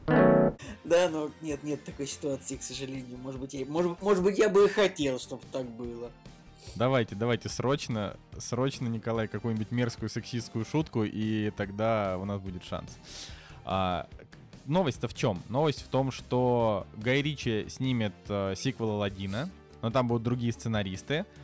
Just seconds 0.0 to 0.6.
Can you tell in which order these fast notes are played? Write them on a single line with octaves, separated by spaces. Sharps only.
D#3 B3 C#4 A3 F#3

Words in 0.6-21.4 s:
Да, но нет, нет такой ситуации, к сожалению. Может быть, я, может, может быть, я бы и хотел, чтобы так было. Давайте, давайте срочно, срочно, Николай, какую-нибудь мерзкую сексистскую шутку, и тогда у нас будет шанс. А, новость-то в чем? Новость в том, что Гай Ричи снимет э, сиквел Алладина, но там будут другие сценаристы,